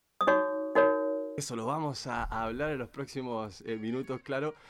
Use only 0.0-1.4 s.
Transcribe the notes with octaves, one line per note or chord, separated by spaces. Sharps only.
D#6
D#4 F#4 C#5 C#6
D#4 F#4 A#4 C#5